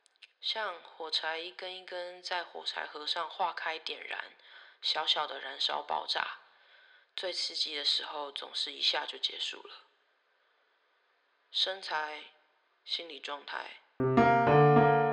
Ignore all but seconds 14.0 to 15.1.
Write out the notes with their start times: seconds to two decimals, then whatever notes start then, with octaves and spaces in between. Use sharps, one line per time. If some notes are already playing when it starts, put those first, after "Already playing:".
Already playing: C3
14.17 A#3
14.47 D3
14.76 A#3